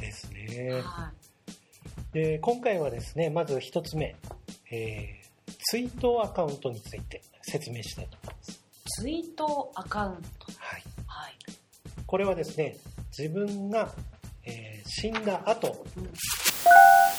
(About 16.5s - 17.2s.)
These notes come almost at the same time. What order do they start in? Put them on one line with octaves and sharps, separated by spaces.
F5 F#6 G5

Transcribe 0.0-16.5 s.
ですね。は で今回はですねまず1つ目、えー、ツイートアカウントについて説明したいと思います。い。ツイートアカウント。はいはい。これはですね自分が、えー死んだ後うん